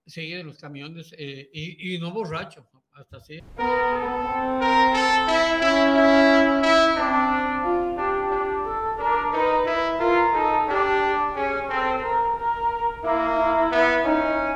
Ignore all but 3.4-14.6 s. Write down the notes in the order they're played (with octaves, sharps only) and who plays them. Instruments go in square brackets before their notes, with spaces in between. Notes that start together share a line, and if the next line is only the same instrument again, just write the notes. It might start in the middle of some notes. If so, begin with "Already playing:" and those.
[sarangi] B3 [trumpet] A#4
[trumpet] A4
[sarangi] C4
[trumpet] A#4
A4
E4
[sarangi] C#4 [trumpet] E4
[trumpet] E4
E4
[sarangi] C4 [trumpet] D4
[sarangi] F4
[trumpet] D4 [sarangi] G4
[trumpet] D4
[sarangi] A4
[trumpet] D4 [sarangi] A#4
[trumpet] D#4 [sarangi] B4
[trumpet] E4
[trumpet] F4 [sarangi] A#4
[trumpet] D#4 [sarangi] A4
[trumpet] D4 [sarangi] G4
[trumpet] C#4 [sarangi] G#4
[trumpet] C4 [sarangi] A4
[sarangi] A#4
A#4
[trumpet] A#3 [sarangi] E4
[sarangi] E4
[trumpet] B3
[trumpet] C#4 [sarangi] D#4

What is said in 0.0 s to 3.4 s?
Sí, de los camiones, eh, y, y no borracho, hasta así.